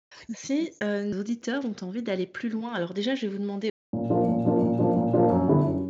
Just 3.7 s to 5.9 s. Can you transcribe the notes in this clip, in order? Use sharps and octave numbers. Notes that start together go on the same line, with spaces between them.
A#2
F3 A#3 D4 F4
A#2
F3 A#3 D4 F4
A#2
F3 A#3 D4 F4
A#2
F3 A#3 D4 F4
F#2
D3 G3 B3 E4
F#2